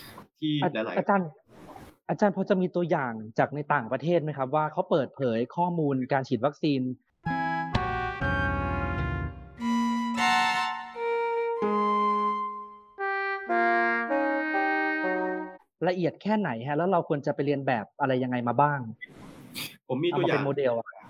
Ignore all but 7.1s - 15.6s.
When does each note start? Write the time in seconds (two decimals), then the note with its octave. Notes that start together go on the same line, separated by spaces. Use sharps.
7.26 E3 C4 E4 G#5
7.74 D#1 A#1 F#4 G4
8.21 B1 E2 G2 F3 C#4 G6
8.61 F4
8.98 C2 D#3
9.59 A#3 B5
10.16 F#5 A5 A#5 C6 E6
10.97 A#4
11.62 G#3 C6
12.99 G4
13.49 A#3 F4
14.10 C#4 D#4
14.54 G4
15.04 F#3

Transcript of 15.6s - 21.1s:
ละเอียดแค่ไหนฮะแล้วเราควรจะไปเรียนแบบอะไรยังไงมาบ้างผมมีตัวอย่างเป็นโมเดล